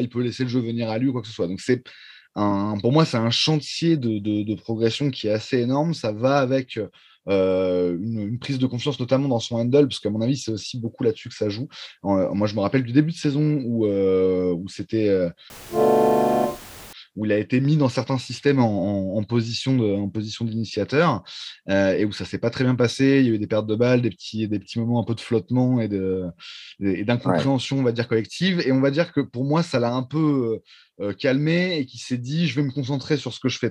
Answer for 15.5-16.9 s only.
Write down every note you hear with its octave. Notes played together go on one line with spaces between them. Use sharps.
B2 D3 A3 F4